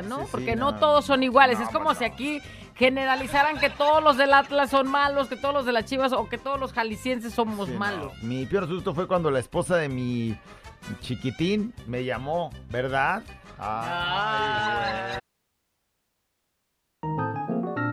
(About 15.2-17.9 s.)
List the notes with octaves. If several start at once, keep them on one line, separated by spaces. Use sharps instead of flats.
C#2 D#3 A#5
A2 C4 A4 A5 D#6 G6
D3 G#5
F3 A3 A#3 C4 G#4
F#4 D5
A#2 C4 D4 E6 F6 A#6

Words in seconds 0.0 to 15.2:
¿no? Sí, sí, Porque no, no. todos son iguales. No, es como si aquí generalizaran que todos los del Atlas son malos, que todos los de las Chivas o que todos los jaliscienses somos Sí, malos. Mi peor susto fue cuando la esposa de mi chiquitín me llamó, ¿verdad? Ay,